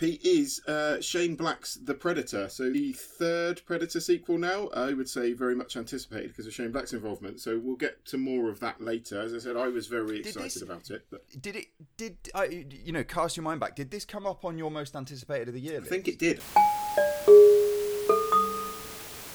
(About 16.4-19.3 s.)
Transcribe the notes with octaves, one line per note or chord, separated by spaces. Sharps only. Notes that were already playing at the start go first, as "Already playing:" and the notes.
G#5
D5
G#4
A4
D#6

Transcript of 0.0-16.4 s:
Pete, is uh, Shane Black's The Predator. So the third Predator sequel now, I would say very much anticipated because of Shane Black's involvement. So we'll get to more of that later. As I said, I was very excited this- about it. But Did it? Did I? You know, cast your mind back. Did this come up on your most anticipated of the year? I think it did